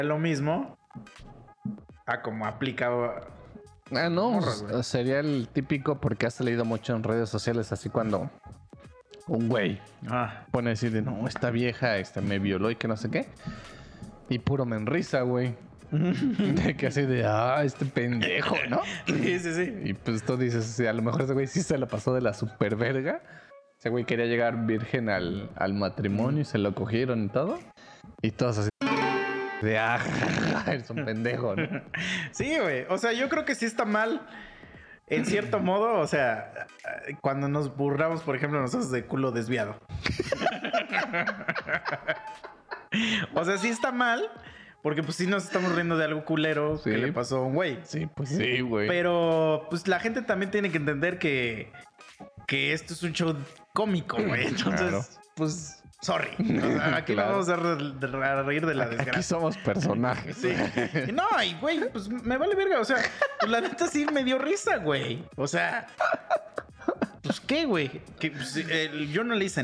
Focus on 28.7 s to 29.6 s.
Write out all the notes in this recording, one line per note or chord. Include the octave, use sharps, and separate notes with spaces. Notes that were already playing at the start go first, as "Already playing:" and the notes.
C#4
A3
A#4
A4
G4